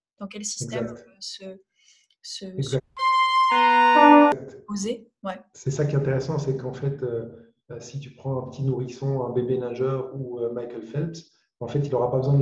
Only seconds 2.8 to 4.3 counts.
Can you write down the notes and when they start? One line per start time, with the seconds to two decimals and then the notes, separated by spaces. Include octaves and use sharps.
2.98 C6
3.50 B3 A#5
3.96 D4